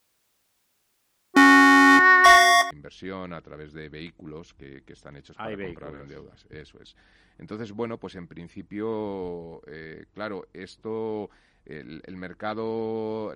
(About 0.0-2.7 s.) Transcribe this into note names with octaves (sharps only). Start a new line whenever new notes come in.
C#4 F#4
F5 C#6 A#6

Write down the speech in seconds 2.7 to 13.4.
inversión, a través de vehículos que, están hechos para comprar en deudas. Eso es. Entonces, bueno, pues en principio, eh, claro, esto, el, mercado,